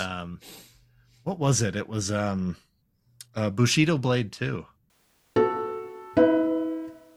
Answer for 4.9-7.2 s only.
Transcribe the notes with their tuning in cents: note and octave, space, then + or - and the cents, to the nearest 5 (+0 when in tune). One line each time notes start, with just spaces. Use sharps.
F#4 +0 A4 +0
E4 -45 B4 +15 E5 +5